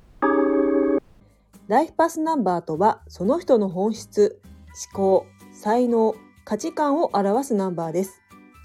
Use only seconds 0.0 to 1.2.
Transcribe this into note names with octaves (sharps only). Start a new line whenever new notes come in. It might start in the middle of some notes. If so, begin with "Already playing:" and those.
C#4 D#4 G4 G#4 C#5